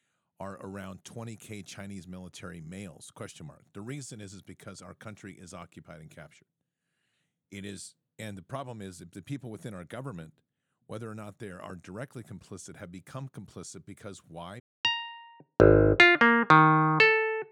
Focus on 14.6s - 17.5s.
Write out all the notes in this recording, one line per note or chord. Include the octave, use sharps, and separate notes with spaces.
A#5
G#1
F4
A#3
D#3
A4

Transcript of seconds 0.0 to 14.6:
Are around 20k Chinese military males? Question mark. The reason is is because our country is occupied and captured. It is, and the problem is that the people within our government, whether or not they are directly complicit, have become complicit because why?